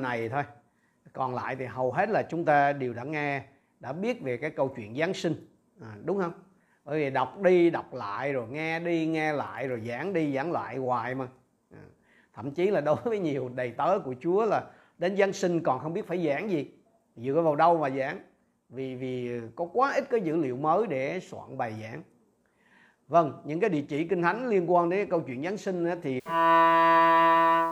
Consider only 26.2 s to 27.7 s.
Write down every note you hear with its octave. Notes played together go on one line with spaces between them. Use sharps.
E3